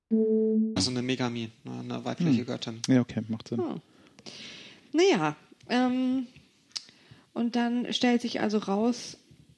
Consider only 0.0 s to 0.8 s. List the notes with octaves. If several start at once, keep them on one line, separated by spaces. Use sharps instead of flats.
A3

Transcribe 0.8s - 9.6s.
Also eine Megami, ne, eine weibliche Hm. Göttin. ja, okay, macht Sinn. Oh. Naja, ähm, und dann stellt sich also raus,